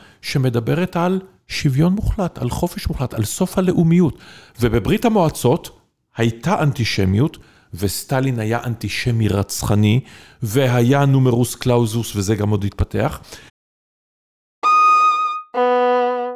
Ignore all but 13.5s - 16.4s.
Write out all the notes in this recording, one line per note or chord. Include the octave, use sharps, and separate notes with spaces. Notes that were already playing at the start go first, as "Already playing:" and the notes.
D#6
B3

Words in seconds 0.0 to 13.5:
שמדברת על שוויון מוחלט, על חופש מוחלט, על סוף הלאומיות. ובברית המועצות הייתה אנטישמיות, וסטלין היה אנטישמי רצחני, והיה נומרוס קלאוזוס, וזה גם עוד התפתח.